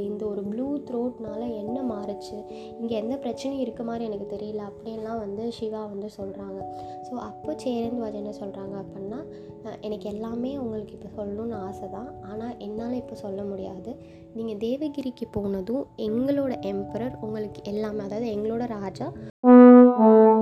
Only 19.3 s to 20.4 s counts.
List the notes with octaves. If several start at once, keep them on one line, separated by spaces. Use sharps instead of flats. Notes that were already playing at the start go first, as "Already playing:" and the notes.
B3
A3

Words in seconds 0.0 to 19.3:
இந்த ஒரு ப்ளூ த்ரோட்னால என்ன மாறுச்சு? இங்கே எந்த பிரச்சனையும் இருக்க மாதிரி எனக்கு தெரியல அப்படின்லாம் வந்து சிவா வந்து சொல்கிறாங்க ஸோ அப்போ சேரந்துவாஜ் என்ன சொல்கிறாங்க அப்படின்னா எனக்கு எல்லாமே உங்களுக்கு இப்போ சொல்லணும்னு ஆசை தான் ஆனால் என்னால் இப்போ சொல்ல முடியாது. நீங்கள் தேவகிரிக்கு போனதும் எங்களோட எம்பரர் உங்களுக்கு எல்லாமே அதாவது எங்களோட ராஜா